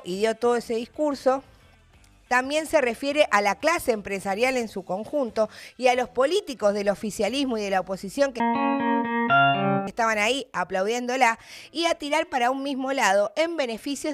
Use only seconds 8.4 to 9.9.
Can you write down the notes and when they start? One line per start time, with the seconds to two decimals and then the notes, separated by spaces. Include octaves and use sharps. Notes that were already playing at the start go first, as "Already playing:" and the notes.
Already playing: A#3
8.55 C#4
8.80 A#3
9.05 A#3
9.29 C#3 F5
9.54 G3